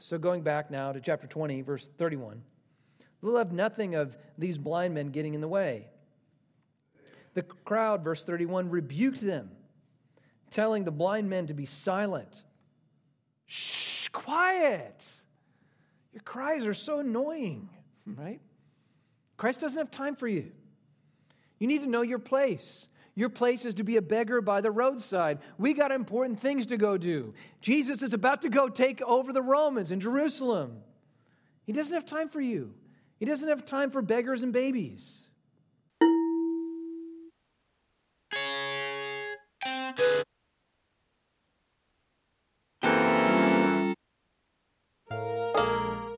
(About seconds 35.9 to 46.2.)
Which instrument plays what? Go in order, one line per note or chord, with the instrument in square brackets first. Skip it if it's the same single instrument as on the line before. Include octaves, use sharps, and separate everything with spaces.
[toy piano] E4
[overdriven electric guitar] G#4 C#5
C4 G5
[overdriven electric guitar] D3 G#4 [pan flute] B4
[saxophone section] F#2 E3 [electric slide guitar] A#3 C4 G4 [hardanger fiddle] A4 A#5
[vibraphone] G3 C#4 F4
[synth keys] A2 F5 [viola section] A#4
[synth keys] A#1 G#3 A4 [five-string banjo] A#3 G#4